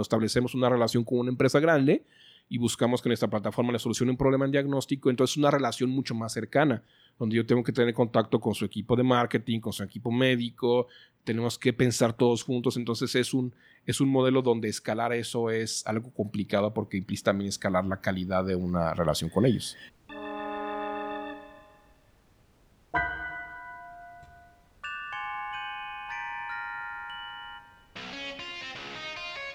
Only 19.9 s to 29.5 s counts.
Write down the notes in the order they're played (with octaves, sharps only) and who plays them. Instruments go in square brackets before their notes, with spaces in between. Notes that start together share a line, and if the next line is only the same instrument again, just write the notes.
[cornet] G#3 [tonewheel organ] D4 A5
[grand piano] F5 B5 F#6 G6 B6
[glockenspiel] D6 F#6 G6 A6 E7 F7
G#5 C6 G#6 C#7 F7 G7
G6 D#7 F#7
A#5 G6 A6 B6 D7
F6 A6 A#6
F#7
[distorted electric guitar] B1
C#4
F4
C4
C#2
D#4
F4
C#5